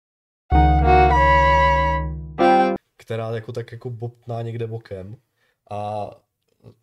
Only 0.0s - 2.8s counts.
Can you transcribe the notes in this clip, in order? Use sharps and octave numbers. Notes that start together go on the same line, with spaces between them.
C#2 D#3 F#5
A#3 F#4
C#5 B5
G3 C4 F4 G5